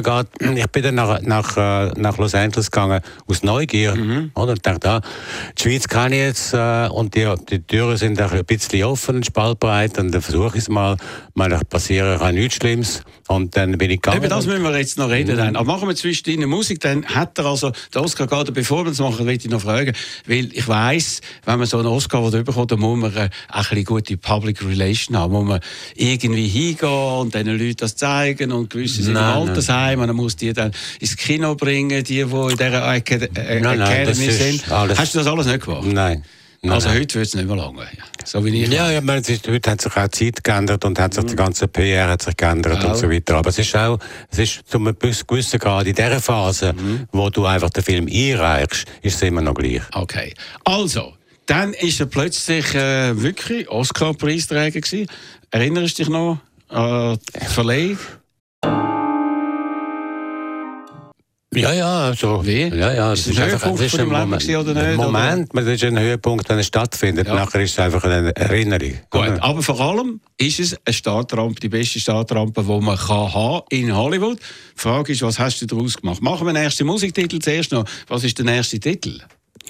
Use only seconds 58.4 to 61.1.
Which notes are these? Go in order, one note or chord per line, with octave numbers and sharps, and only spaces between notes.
A2 D3 C4 D4 D#4 F4 G#4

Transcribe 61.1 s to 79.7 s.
Ja, ja, so. Wie? Ja, ja. Ein Höhepunkt deinem Leben gewesen, oder nicht? Moment, das ist ein Höhepunkt, wenn es stattfindet. Ja. Nachher ist es einfach eine Erinnerung. Gut, aber vor allem ist es eine Startrampe, die beste Startrampe, die man kann haben in Hollywood. Die Frage ist, was hast du daraus gemacht? Machen wir den ersten Musiktitel zuerst noch. Was ist der erste Titel?